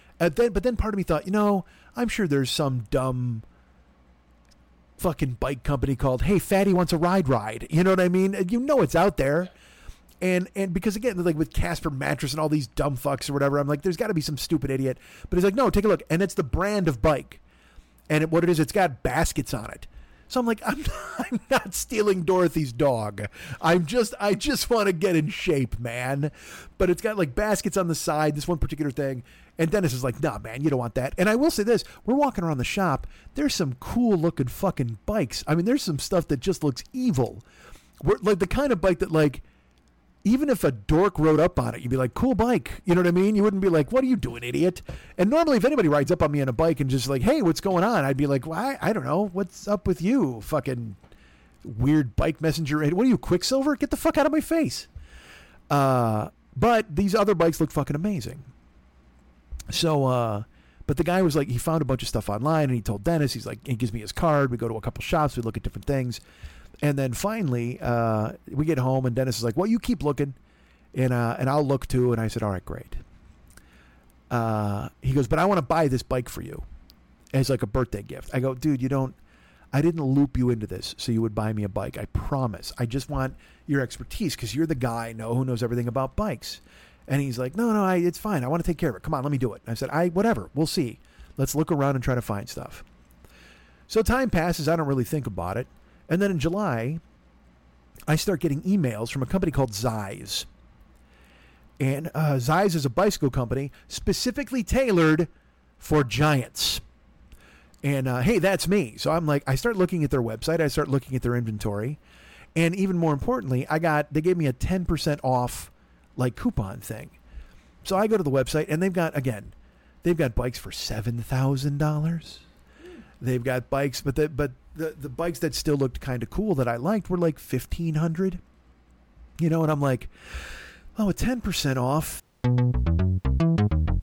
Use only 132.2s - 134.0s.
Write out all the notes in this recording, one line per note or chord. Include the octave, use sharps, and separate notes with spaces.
B2
B2
B1
E2
F#2
C2
E3
G#2
D#2
F1